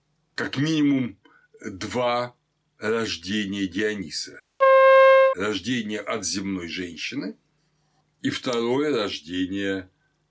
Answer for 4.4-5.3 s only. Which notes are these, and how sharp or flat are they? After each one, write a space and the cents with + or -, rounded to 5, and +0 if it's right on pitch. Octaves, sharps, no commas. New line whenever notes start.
C5 +30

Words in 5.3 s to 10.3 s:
Рождение от земной женщины и второе рождение